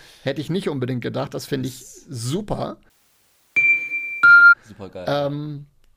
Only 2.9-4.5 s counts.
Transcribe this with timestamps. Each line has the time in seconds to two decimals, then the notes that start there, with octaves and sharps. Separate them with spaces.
3.56 D7
4.23 F6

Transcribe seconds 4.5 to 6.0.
Super geil. Ähm,